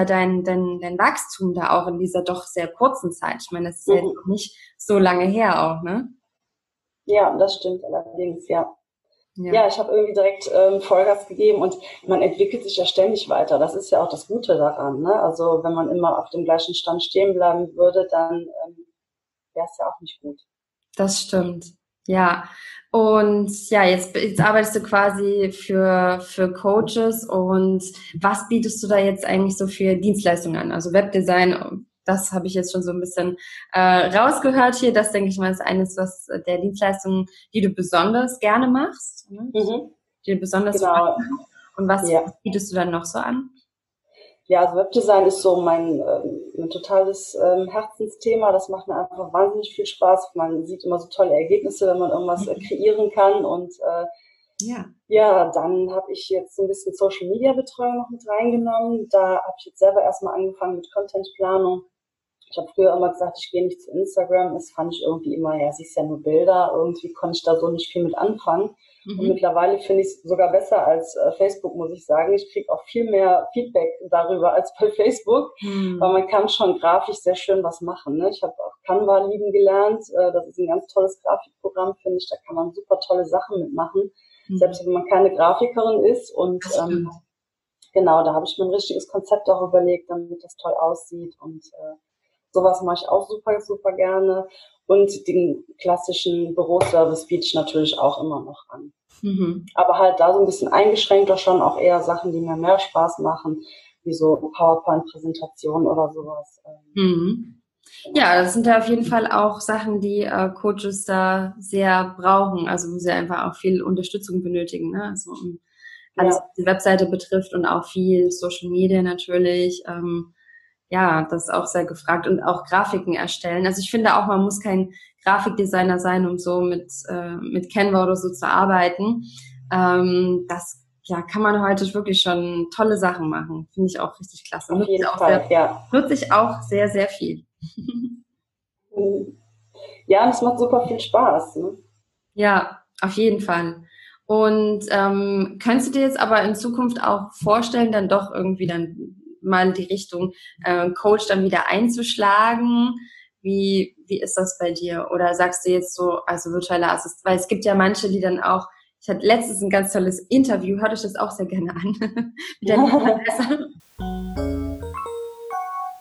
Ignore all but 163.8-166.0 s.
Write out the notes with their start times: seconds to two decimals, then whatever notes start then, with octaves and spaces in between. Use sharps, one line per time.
163.99 A1 F#3 F#5
164.36 A1 E2 C#4 G#4 D5 E5
164.80 E2 A#4
164.94 C6 C#6 E6
165.06 A#4
165.50 F#5 G5 C#6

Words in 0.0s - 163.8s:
dein, dein, dein Wachstum da auch in dieser doch sehr kurzen Zeit. Ich meine, das ist mhm. ja nicht so lange her auch, ne? Ja, das stimmt allerdings, ja. Ja, ja ich habe irgendwie direkt ähm, Vollgas gegeben und man entwickelt sich ja ständig weiter. Das ist ja auch das Gute daran. Ne? Also wenn man immer auf dem gleichen Stand stehen bleiben würde, dann ähm, wäre es ja auch nicht gut. Das stimmt. Ja, und ja, jetzt, jetzt arbeitest du quasi für, für Coaches und was bietest du da jetzt eigentlich so für Dienstleistungen an? Also Webdesign, das habe ich jetzt schon so ein bisschen äh, rausgehört hier. Das denke ich mal ist eines was der Dienstleistungen, die du besonders gerne machst, ne? mhm. die du besonders genau. Und was ja. bietest du dann noch so an? Ja, also Webdesign ist so mein, äh, mein totales ähm, Herzensthema. Das macht mir einfach wahnsinnig viel Spaß. Man sieht immer so tolle Ergebnisse, wenn man irgendwas äh, kreieren kann. Und äh, ja. ja, dann habe ich jetzt so ein bisschen Social Media Betreuung noch mit reingenommen. Da habe ich jetzt selber erstmal angefangen mit Contentplanung. Ich habe früher immer gesagt, ich gehe nicht zu Instagram. Das fand ich irgendwie immer, ja, siehst ja nur Bilder. Irgendwie konnte ich da so nicht viel mit anfangen. Mhm. Und mittlerweile finde ich es sogar besser als äh, Facebook, muss ich sagen. Ich kriege auch viel mehr Feedback darüber als bei Facebook, mhm. weil man kann schon grafisch sehr schön was machen. Ne? Ich habe auch Canva lieben gelernt. Äh, das ist ein ganz tolles Grafikprogramm, finde ich. Da kann man super tolle Sachen mitmachen, mhm. selbst wenn man keine Grafikerin ist. Und ähm, genau, da habe ich mir ein richtiges Konzept auch überlegt, damit das toll aussieht. Und äh, sowas mache ich auch super, super gerne. Und den klassischen Büroservice biete ich natürlich auch immer noch an. Mhm. Aber halt da so ein bisschen eingeschränkter schon auch eher Sachen, die mir mehr Spaß machen, wie so PowerPoint-Präsentationen oder sowas. Mhm. Ja, das sind ja auf jeden Fall auch Sachen, die äh, Coaches da sehr brauchen, also wo sie einfach auch viel Unterstützung benötigen, ne? Also um alles, ja. was die Webseite betrifft und auch viel Social Media natürlich. Ähm, ja, das ist auch sehr gefragt und auch Grafiken erstellen. Also ich finde auch, man muss kein Grafikdesigner sein, um so mit, äh, mit Canva oder so zu arbeiten. Ähm, das ja, kann man heute wirklich schon tolle Sachen machen. Finde ich auch richtig klasse. Auf jeden Fall, sehr, ja. Nutze ich auch sehr, sehr viel. ja, und es macht super viel Spaß. Ne? Ja, auf jeden Fall. Und ähm, könntest du dir jetzt aber in Zukunft auch vorstellen, dann doch irgendwie dann mal die Richtung äh, Coach dann wieder einzuschlagen? Wie, wie ist das bei dir? Oder sagst du jetzt so, also virtuelle Assistent, weil es gibt ja manche, die dann auch, ich hatte letztens ein ganz tolles Interview, hört euch das auch sehr gerne an. mit der lieben Vanessa.